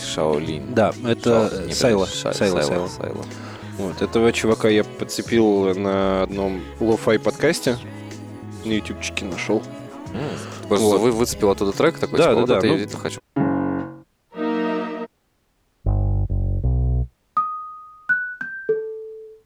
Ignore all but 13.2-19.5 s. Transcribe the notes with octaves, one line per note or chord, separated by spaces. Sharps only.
F#1 C#3
F#3 A#3 D#4 A#4 E5
G1
F#1
B1
D#6
F#6
G6
A4